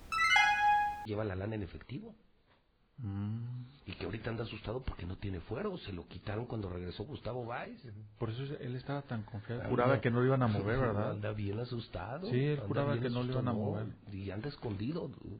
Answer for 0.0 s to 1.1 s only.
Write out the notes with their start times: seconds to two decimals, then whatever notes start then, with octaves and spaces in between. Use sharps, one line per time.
0.12 E6
0.18 B6
0.24 C7
0.30 F#6
0.36 G#5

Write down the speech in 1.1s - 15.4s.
lleva la lana en efectivo. Mm. Y que ahorita anda asustado porque no tiene fuero. Se lo quitaron cuando regresó Gustavo Báez. Por eso él estaba tan confiado. Anda- Juraba que no lo iban a mover, ¿verdad? Anda bien asustado. Sí, él juraba que no lo iban a mover. Y anda escondido.